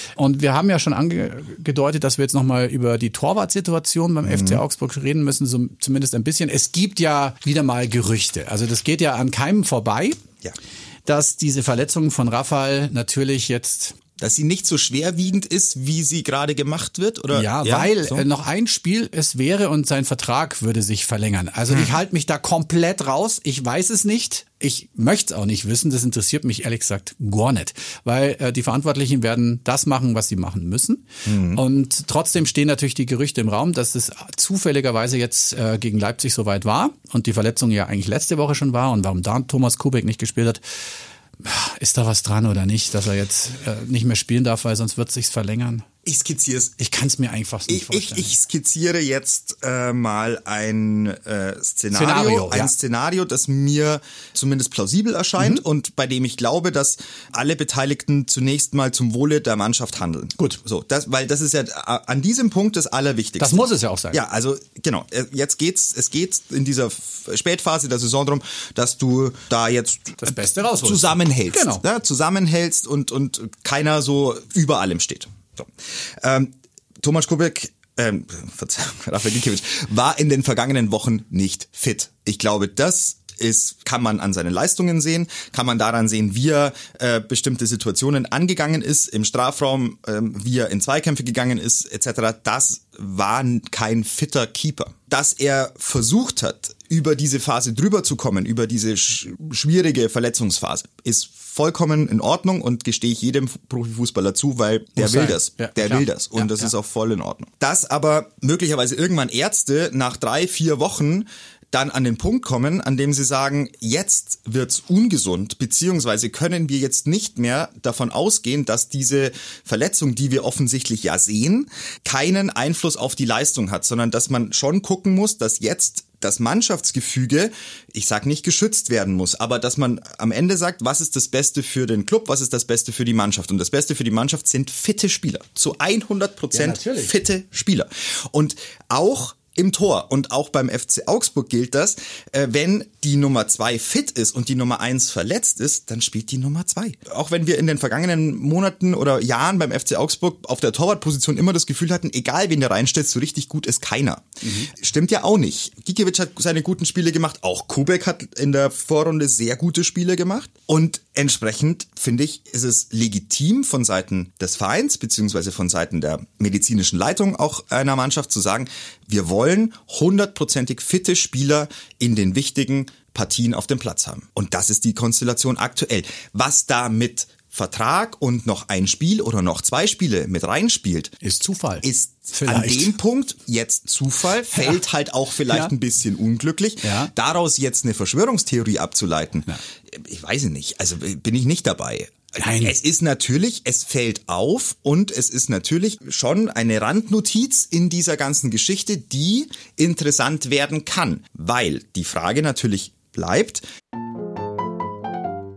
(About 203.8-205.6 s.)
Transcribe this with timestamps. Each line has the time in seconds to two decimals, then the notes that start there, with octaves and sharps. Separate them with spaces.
203.93 A#2 A5
204.15 F3 G#3
204.36 G#2 A5
204.58 F3 B5
204.62 A3
204.80 G#2 B5
205.02 F3 A3 G5
205.14 F#5
205.24 G2 F5